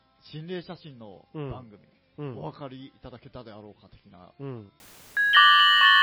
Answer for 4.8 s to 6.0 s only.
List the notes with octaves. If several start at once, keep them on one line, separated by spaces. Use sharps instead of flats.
G#6
D6 F#6 A6 A#6 F#7 G7
F#7
C#6 A6 G7